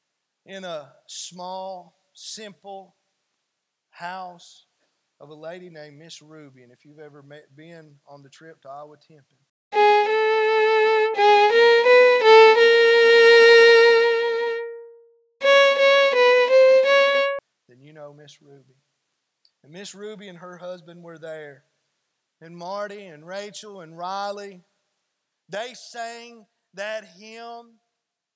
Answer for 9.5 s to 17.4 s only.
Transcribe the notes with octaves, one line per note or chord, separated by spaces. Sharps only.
G#4
A4
G#4
A#4
B4
A4
A#4
C#5
C#5
B4
C5
C#5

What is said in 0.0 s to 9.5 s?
in a small, simple house of a lady named Miss Ruby. And if you've ever met, been on the trip to Ahwatukee,